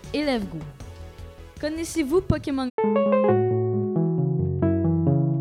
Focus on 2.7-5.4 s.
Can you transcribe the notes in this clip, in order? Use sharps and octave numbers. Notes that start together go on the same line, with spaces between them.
A4
G#3
C#5
G#3
C5
G#4
A2 F#4
A2
G#3
E3
C#3
F#2
F#2 E4
E3
C#3